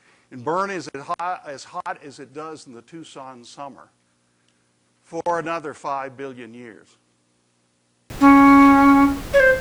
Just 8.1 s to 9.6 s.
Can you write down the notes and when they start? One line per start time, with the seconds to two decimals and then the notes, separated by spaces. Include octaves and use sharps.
8.20 C#4
9.33 C#5
9.39 C5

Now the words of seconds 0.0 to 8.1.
and burn as hot, as hot as it does in the Tucson summer for another 5 billion years.